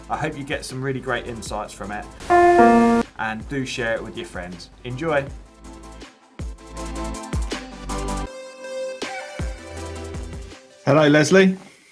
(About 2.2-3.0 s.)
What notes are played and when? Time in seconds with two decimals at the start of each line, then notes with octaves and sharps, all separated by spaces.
2.30 F4
2.58 A#3